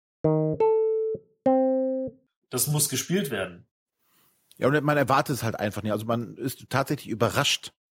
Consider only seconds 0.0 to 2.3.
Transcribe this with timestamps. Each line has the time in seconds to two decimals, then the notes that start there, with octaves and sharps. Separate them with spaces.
0.24 D#3
0.60 A4
1.46 C4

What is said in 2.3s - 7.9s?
das muss gespielt werden. Ja, und man erwartet es halt einfach nicht. Also man ist tatsächlich überrascht